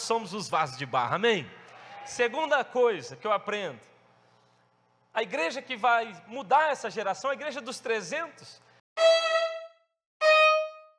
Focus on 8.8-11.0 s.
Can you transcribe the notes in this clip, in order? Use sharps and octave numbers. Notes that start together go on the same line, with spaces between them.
E5
D#5